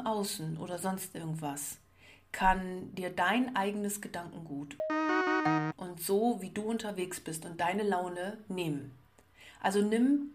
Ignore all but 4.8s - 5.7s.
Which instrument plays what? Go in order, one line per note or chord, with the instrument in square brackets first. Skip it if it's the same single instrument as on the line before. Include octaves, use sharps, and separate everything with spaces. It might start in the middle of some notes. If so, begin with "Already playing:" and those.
Already playing: [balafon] D#5
[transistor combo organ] D#4
F#4
D#4
[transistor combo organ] D#3 [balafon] F#5